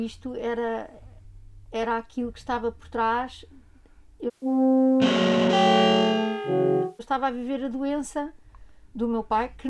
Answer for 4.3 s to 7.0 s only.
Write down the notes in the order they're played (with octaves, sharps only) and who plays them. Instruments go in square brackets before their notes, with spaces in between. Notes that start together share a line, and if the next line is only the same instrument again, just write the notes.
[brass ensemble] C4
[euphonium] F#3 [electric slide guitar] A3 A#3 G#4
[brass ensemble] A3 [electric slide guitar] G#4 G5
[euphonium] C#3 [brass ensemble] E3 F#3 F#4